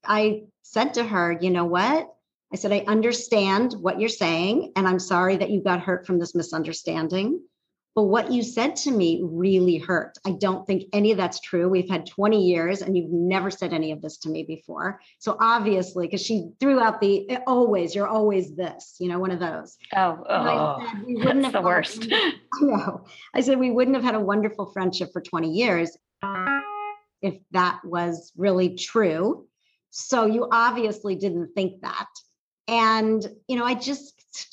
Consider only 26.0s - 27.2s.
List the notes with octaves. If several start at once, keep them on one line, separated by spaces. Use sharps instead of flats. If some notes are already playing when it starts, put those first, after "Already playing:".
G3
F#3
C#4
G#4